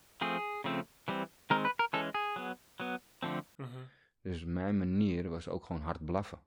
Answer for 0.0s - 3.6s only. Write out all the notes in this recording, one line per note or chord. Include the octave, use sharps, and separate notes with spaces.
F3 A3 C4 G#4
C#3 F3 A3 C4
E3 G3 C4
D#3 G#3 C4 A#4
B4
A#4
E3 G#3 C#4 A4
G#4
F#3 B3
F#3 B3
D3 F3 A3 C4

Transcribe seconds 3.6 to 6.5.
Mhm. Dus mijn manier was ook gewoon hard blaffen.